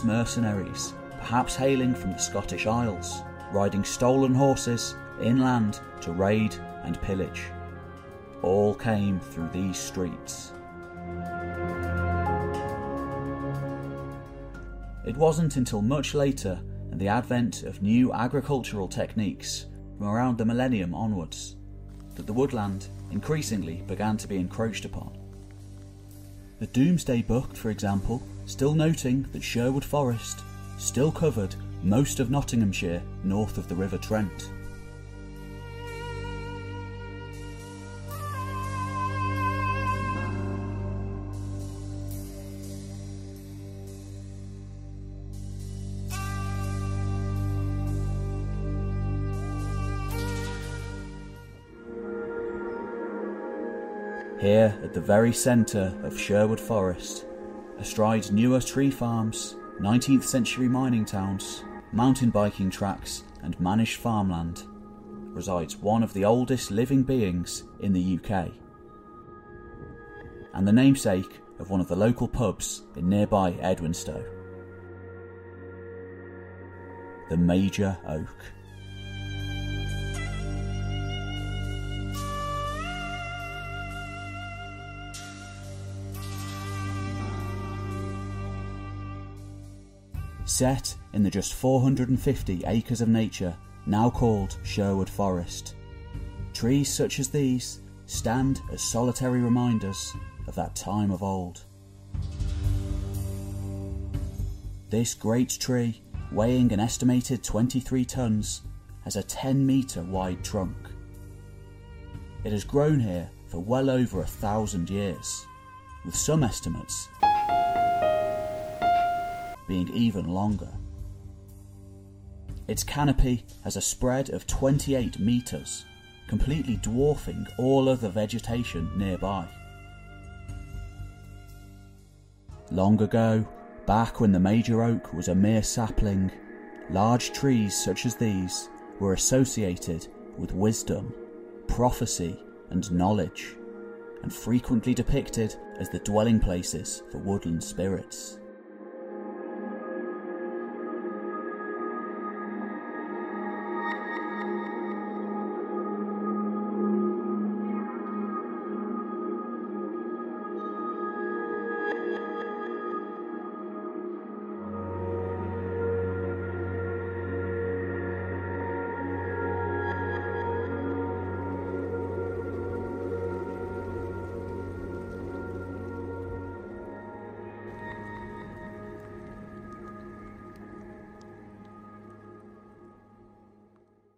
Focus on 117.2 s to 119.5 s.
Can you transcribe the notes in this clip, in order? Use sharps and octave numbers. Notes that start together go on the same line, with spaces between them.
G#5
F5
F5
D#5
F5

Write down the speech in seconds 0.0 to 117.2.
mercenaries, perhaps hailing from the Scottish Isles, riding stolen horses inland to raid and pillage. All came through these streets. It wasn't until much later and the advent of new agricultural techniques from around the millennium onwards that the woodland increasingly began to be encroached upon. The Domesday Book, for example, still noting that Sherwood Forest still covered most of Nottinghamshire north of the River Trent. Here, at the very centre of Sherwood Forest, astride newer tree farms, 19th century mining towns, mountain biking tracks, and managed farmland, resides one of the oldest living beings in the UK, and the namesake of one of the local pubs in nearby Edwinstowe. The Major Oak. Set in the just 450 acres of nature now called Sherwood Forest. Trees such as these stand as solitary reminders of that time of old. This great tree, weighing an estimated 23 tonnes, has a 10 metre wide trunk. It has grown here for well over a thousand years, with some estimates